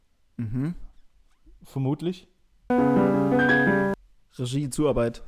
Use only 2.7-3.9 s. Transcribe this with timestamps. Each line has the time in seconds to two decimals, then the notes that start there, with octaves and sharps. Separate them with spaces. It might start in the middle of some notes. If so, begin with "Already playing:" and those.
Already playing: B3
2.78 C#3
2.96 G3
3.14 C#3
3.32 B3
3.39 G6
3.49 C#3 G#6
3.67 G3